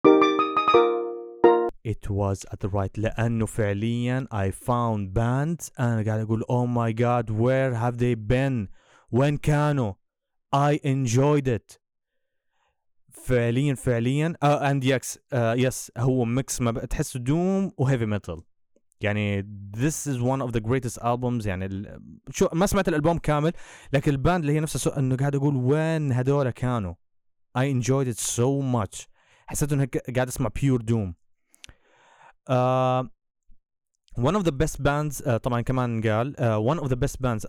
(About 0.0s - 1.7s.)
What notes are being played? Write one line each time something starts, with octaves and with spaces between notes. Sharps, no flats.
D#4 G4 A#4 D6
D6
D#6
D#6
D#6
F4 A#4 D6
F4 A#4 A#5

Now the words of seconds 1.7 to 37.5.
It was at the right لأنه فعليا I found bands. أنا قاعد أقول oh my god where have they been? وين كانوا? I enjoyed it. فعليا فعليا and yeks yes هو mix ما تحسه doom و heavy metal يعني this is one of the greatest albums يعني. شو ما سمعت الالبوم كامل لكن الباند اللي هي نفسها. انه قاعد أقول وين هذول كانوا I enjoyed it so much حسيت انه قاعد اسمع pure doom uh, one of the best bands uh, طبعا كمان قال uh, one of the best bands